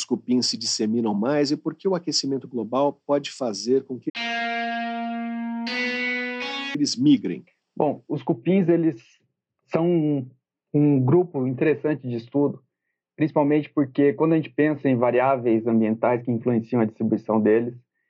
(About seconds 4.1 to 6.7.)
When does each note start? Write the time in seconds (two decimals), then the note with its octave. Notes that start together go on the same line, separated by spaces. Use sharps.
4.16 A#3
5.67 B3
6.42 C#4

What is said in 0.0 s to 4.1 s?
cupins se disseminam mais e por que o aquecimento global pode fazer com que